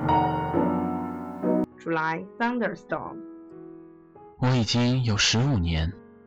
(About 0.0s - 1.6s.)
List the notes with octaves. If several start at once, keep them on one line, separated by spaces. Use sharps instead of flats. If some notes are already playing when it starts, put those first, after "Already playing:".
Already playing: F1 D#2 D#3
F#5 A#5
F#2 F3 B3 D4
F#3 B3 D#4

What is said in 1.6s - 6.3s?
July thunderstorm. 我已经有十五年